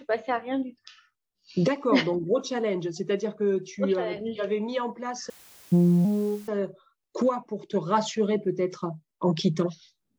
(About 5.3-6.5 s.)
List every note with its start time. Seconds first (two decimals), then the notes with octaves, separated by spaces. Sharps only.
5.72 F3
6.05 G#3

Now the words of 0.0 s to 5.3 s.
passée à rien du tout. D'accord, donc gros challenge. C'est-à-dire que tu, euh, avais mis en place